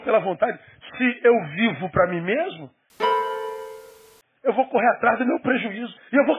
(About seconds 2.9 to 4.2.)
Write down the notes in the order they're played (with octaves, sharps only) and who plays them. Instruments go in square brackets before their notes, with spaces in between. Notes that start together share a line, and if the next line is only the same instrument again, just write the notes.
[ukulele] A4 A#4 C5 B5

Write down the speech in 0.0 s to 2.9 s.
pela vontade, se eu vivo para mim mesmo,